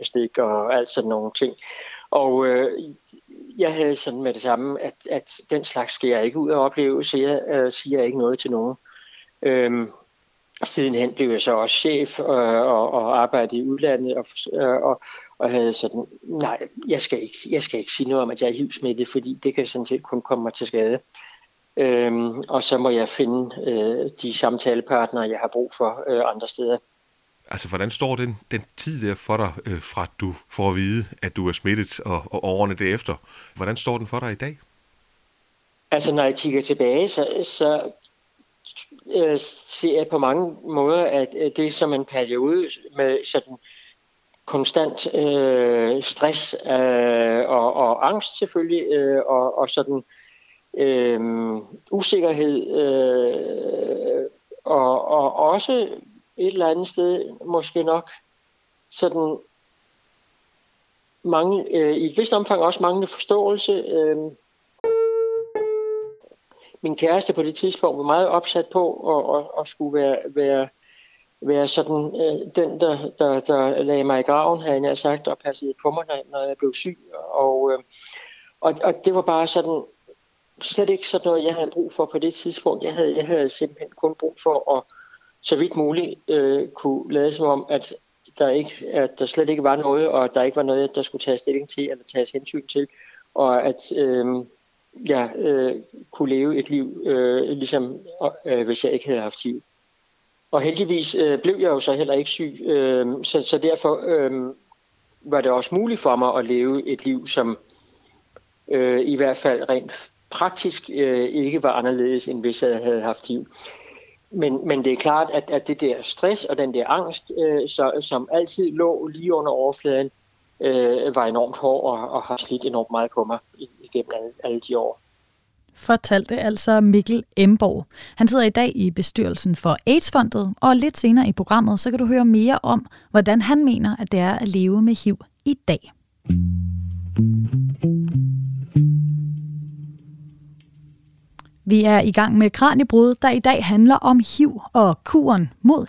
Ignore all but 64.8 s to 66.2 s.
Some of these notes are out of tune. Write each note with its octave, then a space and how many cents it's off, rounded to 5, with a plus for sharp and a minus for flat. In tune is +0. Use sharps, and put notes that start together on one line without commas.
A4 +45
A4 -30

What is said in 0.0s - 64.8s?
bestik, og alt sådan nogle ting. Og øh, jeg havde sådan med det samme, at, at den slags skal jeg ikke ud og opleve, så jeg øh, siger ikke noget til nogen. Øhm, Sidenhen blev jeg så også chef øh, og, og arbejdede i udlandet og, øh, og, og havde sådan, nej, jeg skal, ikke, jeg skal ikke sige noget om, at jeg er HIV-smittet, fordi det kan sådan set kun komme mig til skade. Øhm, og så må jeg finde øh, de samtalepartnere, jeg har brug for øh, andre steder. Altså, hvordan står den, den tid der for dig, øh, fra du får at vide, at du er smittet, og, og årene derefter? Hvordan står den for dig i dag? Altså, når jeg kigger tilbage, så, så øh, ser jeg på mange måder, at øh, det er som en periode med sådan konstant øh, stress øh, og, og angst selvfølgelig, øh, og, og sådan øh, usikkerhed, øh, og, og også et eller andet sted måske nok sådan mange, øh, i et vist omfang også manglende forståelse. Øh,